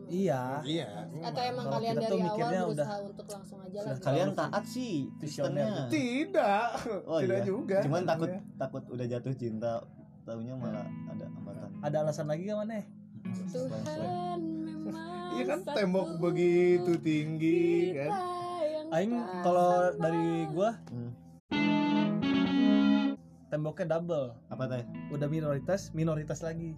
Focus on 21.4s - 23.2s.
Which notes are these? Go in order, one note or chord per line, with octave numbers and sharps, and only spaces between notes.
E3 G#3 D4
E3 G#3
F#3 A3 C#4
C#4
C#4
G#3 B3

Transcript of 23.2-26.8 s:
temboknya double. apa teh Udah minoritas, minoritas lagi.